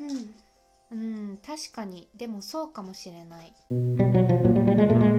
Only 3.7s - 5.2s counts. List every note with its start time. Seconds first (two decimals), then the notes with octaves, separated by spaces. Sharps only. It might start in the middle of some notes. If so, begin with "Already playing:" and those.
Already playing: B2
3.99 B2 G3
4.14 F#3
4.29 F3
4.45 A#2 F#3
4.56 G3
4.67 G3
4.78 G#3
4.90 A#2 A3
5.01 G#3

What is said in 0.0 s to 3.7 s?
うん。うん確かに。でもそうかもしれない。